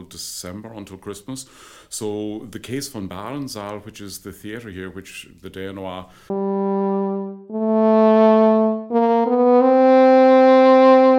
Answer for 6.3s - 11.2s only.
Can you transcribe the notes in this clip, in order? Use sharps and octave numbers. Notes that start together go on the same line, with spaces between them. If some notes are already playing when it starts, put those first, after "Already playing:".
Already playing: G3
A3
A#3
B3
C4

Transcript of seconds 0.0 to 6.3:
December, until Christmas. So the Kees van Baarenzaal, which is the theatre here, which the DNOA